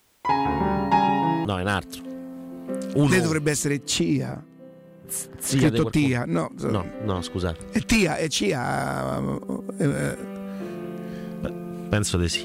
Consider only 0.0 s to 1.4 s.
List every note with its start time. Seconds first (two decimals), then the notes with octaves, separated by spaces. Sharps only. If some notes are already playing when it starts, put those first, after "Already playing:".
0.25 B5
0.29 C#3 G#5 A#5
0.45 D2
0.60 G3
0.76 C#3
0.92 G3 G#5 A#5
1.07 C#3
1.22 E3